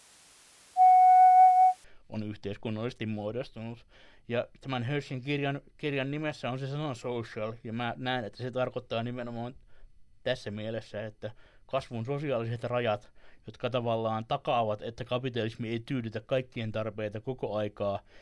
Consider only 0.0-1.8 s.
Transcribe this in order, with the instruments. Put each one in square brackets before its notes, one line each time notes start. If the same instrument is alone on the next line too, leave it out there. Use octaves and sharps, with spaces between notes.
[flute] F#5